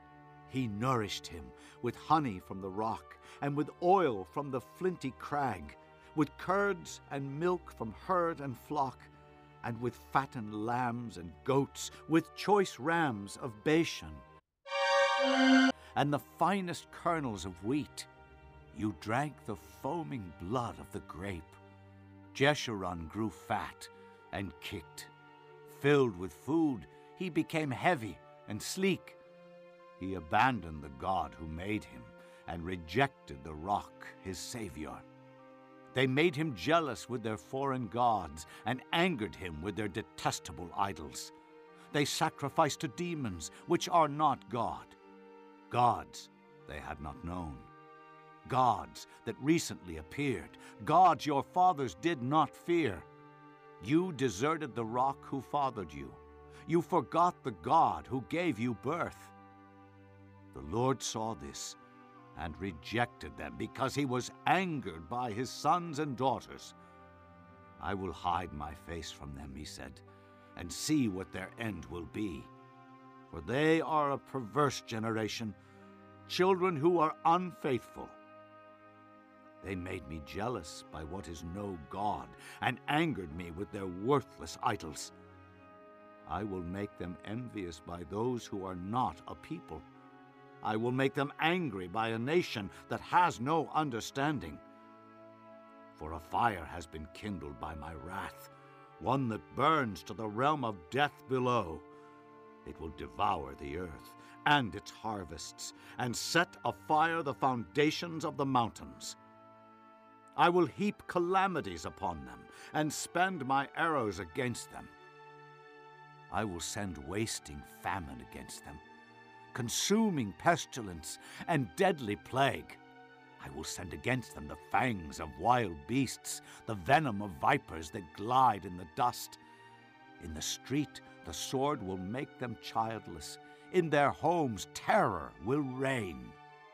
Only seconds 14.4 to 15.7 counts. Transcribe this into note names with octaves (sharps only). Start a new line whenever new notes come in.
C#5 G5 A#5 D6 G6
C4 F5 F#6 G6